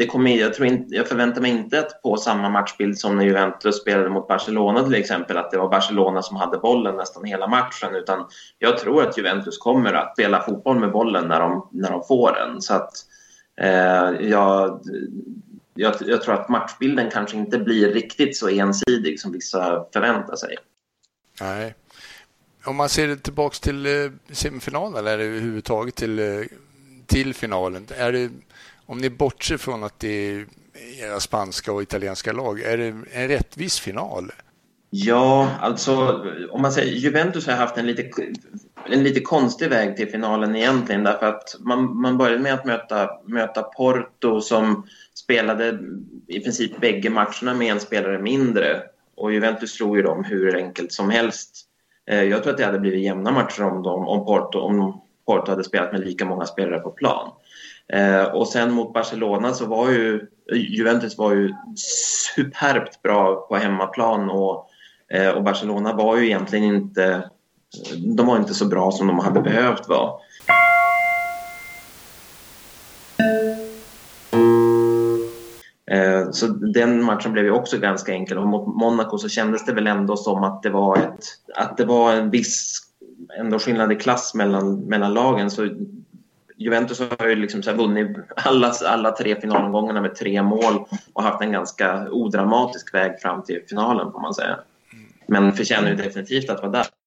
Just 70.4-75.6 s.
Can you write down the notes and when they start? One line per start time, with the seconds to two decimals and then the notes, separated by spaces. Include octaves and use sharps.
70.49 F5 C#6
73.19 A3
74.33 A#2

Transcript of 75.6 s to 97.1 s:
Eh, så den matchen blev ju också ganska enkel och mot Monaco så kändes det väl ändå som att det var, ett, att det var en viss ändå skillnad i klass mellan, mellan lagen. Så Juventus har ju liksom så vunnit alla, alla tre finalomgångarna med tre mål och haft en ganska odramatisk väg fram till finalen får man säga. Men förtjänar ju definitivt att vara där.